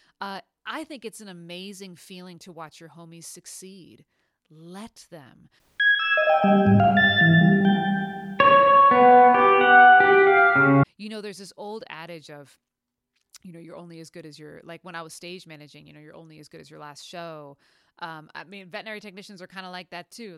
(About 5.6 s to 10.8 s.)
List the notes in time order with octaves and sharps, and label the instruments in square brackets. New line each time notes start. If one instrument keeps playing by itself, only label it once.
[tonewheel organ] G#6
E6
D#5
G5
G3
G#2
F5
A6
E3
G3
G5
[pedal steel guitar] C#5
B3
G4
F#5
G4
F5
C#3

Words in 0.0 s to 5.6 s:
Uh, I think it's an amazing feeling to watch your homies succeed. Let them.